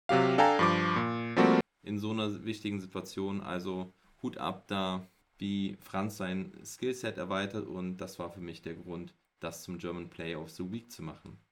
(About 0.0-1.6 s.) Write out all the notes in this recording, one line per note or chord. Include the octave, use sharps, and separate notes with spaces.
C3 F#3 G4 F5
D4 A4 F5 G5 G#5 A#5
G2 F3 D6
A#2
F3 G3 A3 A#3 C4 F#4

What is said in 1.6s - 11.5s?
in so einer wichtigen Situation. Also Hut ab da, wie Franz sein Skillset erweitert und das war für mich der Grund, das zum German Player of the Week zu machen.